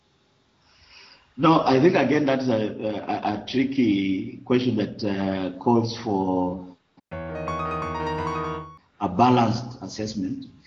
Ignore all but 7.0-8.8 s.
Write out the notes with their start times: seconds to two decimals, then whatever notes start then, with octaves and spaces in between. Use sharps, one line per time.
7.11 E2 C#5
7.29 D#3
7.35 D#5
7.47 E2 C#6
7.59 D#6
7.65 D#3
7.71 D#6
7.82 E2 C#6
7.95 A#5
8.00 D#3
8.06 A#5
8.18 E2 B5
8.27 C#6
8.35 D#3 D#6
8.44 C#6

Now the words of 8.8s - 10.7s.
a balanced assessment.